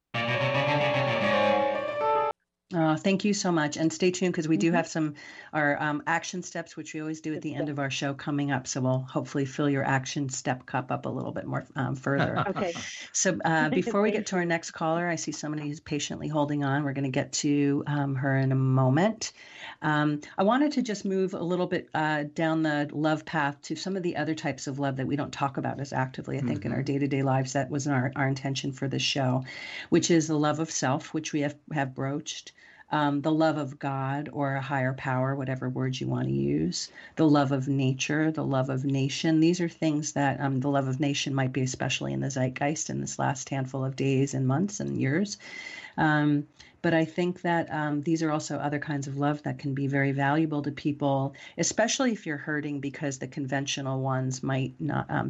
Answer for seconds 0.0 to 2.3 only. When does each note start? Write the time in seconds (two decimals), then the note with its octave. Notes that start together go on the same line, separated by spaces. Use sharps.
0.15 A#2 D5
0.28 B2
0.34 C#5
0.41 C3
0.55 C#3 D5
0.67 D3
0.74 D5
0.81 C#3
0.94 C3 C#5
1.08 A#2
1.15 D5
1.21 G#2 C#5
1.33 C5
1.43 C#5
1.75 D5
1.88 D5
2.01 A4
2.15 G#4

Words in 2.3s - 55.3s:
Uh, thank you so much. And stay tuned because we do mm-hmm. have some our um, action steps, which we always do at the end of our show, coming up. So we'll hopefully fill your action step cup up a little bit more um, further. okay. So uh, before we get to our next caller, I see somebody who's patiently holding on. We're going to get to um, her in a moment. Um, I wanted to just move a little bit uh, down the love path to some of the other types of love that we don't talk about as actively, I think, mm-hmm. in our day to day lives. That was our, our intention for this show, which is the love of self, which we have, have broached um, the love of God or a higher power, whatever word you want to use, the love of nature, the love of nation. These are things that um, the love of nation might be especially in the zeitgeist in this last handful of days and months and years. Um, but I think that um, these are also other kinds of love that can be very valuable to people, especially if you're hurting because the conventional ones might not um,